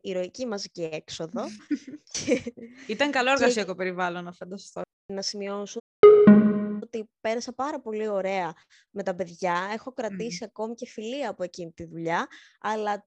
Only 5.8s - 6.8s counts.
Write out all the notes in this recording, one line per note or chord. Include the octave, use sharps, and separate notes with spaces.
G#4
G#3